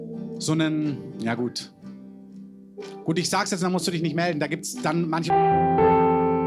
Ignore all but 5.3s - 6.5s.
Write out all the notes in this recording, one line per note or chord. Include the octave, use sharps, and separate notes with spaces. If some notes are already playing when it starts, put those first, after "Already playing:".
Already playing: E3 G4
F2
F2 A4